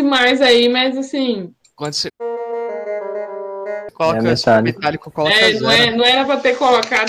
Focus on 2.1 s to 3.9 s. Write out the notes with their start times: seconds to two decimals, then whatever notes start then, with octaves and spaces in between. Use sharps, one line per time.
2.20 A#3
2.37 A#3
2.52 A#3
2.68 G#3
2.85 G#3
3.01 G3
3.14 G#3
3.27 G3
3.66 G#3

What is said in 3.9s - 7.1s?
coloca É esse metálico. metálico, coloca é, zero. não, é, não era pra ter colocado,